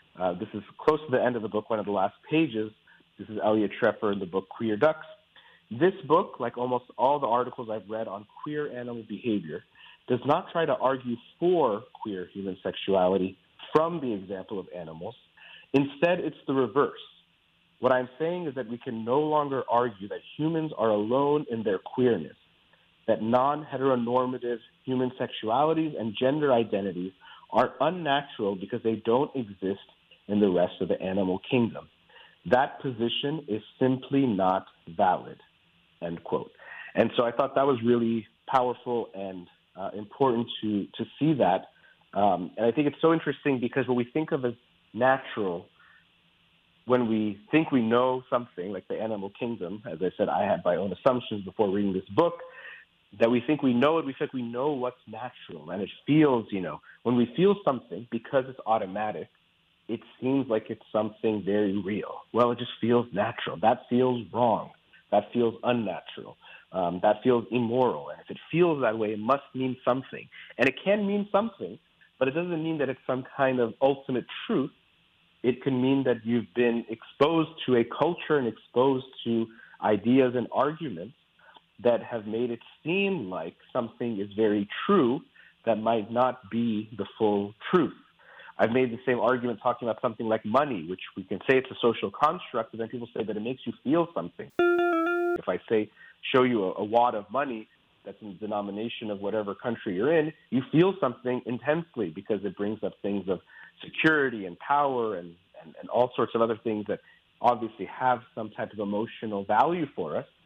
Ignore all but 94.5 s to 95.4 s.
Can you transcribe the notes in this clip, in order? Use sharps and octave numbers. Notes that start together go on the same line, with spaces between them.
F4
F4
E4
F4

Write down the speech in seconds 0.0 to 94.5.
Uh, this is close to the end of the book, one of the last pages. This is Elliot Treffer in the book Queer Ducks. This book, like almost all the articles I've read on queer animal behavior, does not try to argue for queer human sexuality from the example of animals. Instead, it's the reverse. What I'm saying is that we can no longer argue that humans are alone in their queerness, that non heteronormative human sexualities and gender identities are unnatural because they don't exist in the rest of the animal kingdom. That position is simply not valid. End quote. And so I thought that was really powerful and uh, important to to see that. Um, and I think it's so interesting because what we think of as natural, when we think we know something, like the animal kingdom, as I said, I had my own assumptions before reading this book, that we think we know it, we think we know what's natural. And it feels, you know, when we feel something, because it's automatic, it seems like it's something very real. Well, it just feels natural. That feels wrong. That feels unnatural. Um, that feels immoral. And if it feels that way, it must mean something. And it can mean something, but it doesn't mean that it's some kind of ultimate truth. It can mean that you've been exposed to a culture and exposed to ideas and arguments that have made it seem like something is very true that might not be the full truth. I've made the same argument talking about something like money, which we can say it's a social construct, but then people say that it makes you feel something.